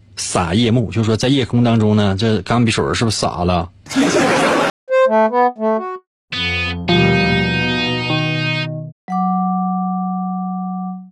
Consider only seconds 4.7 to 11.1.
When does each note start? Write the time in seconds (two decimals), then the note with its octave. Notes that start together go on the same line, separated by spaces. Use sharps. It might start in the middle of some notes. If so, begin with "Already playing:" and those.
4.90 C5
5.08 A3
5.29 B3
5.58 A3
5.77 F#4
6.33 F2 B3
6.89 D#2 B2 F3 G3 D#4
7.31 B2
8.10 D#3
9.08 F#3 F#5 D6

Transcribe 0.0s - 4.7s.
洒夜幕，就是说在夜空当中呢，这钢笔水是不是洒了？